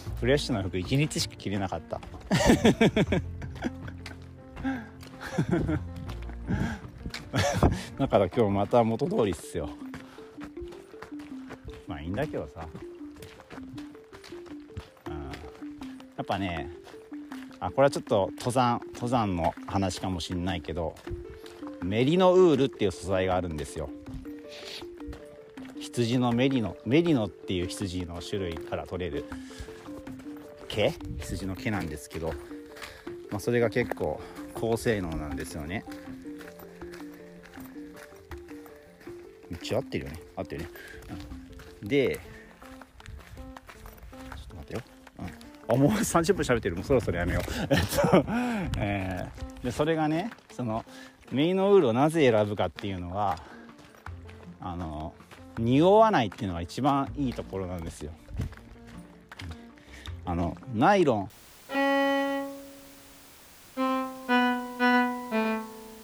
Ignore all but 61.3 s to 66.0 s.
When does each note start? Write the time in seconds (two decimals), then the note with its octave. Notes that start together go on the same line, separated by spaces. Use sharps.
61.71 C#4
63.77 C4
64.28 B3
64.80 B3
65.32 A3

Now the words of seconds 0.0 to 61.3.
フレッシュな服1日しか着れなかった。だから今日また元通りっすよ。まあいいんだけどさ、うん、やっぱねあこれはちょっと登山登山の話かもしんないけどメリノウールっていう素材があるんですよ。羊のメリノメリノっていう羊の種類から取れる毛？羊の毛なんですけど、まあ、それが結構高性能なんですよね。一応合ってるよね。合ってるね、うん、でちょっと待ってよ、うん、あもう30分喋ってる。もうそろそろやめよう。えっと、えー、でそれがねそのメイノウールをなぜ選ぶかっていうのはあの匂わないっていうのが一番いいところなんですよ。あのナイロン